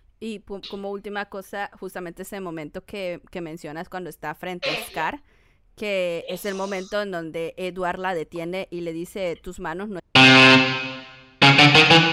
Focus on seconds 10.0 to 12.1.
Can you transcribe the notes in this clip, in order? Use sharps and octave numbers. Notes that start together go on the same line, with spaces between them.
C3
C#3
D3
D#3
E3